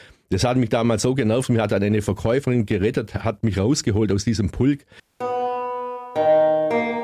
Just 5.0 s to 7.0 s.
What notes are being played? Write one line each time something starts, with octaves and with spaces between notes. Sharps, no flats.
B3
D#3
A#3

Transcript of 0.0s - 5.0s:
Das hat mich damals so genervt. Mir hat dann eine Verkäuferin gerettet, hat mich rausgeholt aus diesem Pulk.